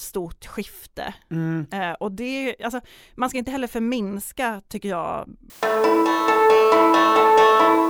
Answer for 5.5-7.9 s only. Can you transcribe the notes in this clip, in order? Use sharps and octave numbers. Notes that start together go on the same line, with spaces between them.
A3
E4
A3
A4
A3
E4
A3
A4
A3
E4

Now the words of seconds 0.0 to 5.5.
stort skifte Mm. eh, och det, alltså, man ska inte heller förminska, tycker jag,